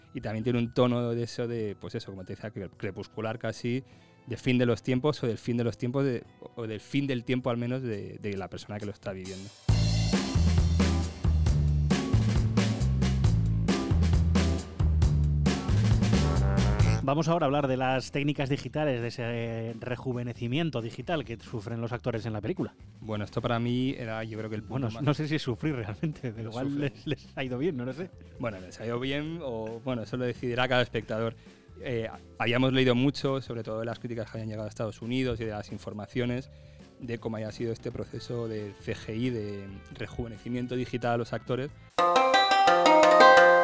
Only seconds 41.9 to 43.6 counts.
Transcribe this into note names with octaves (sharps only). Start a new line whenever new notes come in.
F3
C4
G4
G4
F3
D#4
F3
D#5
G4 C5
F3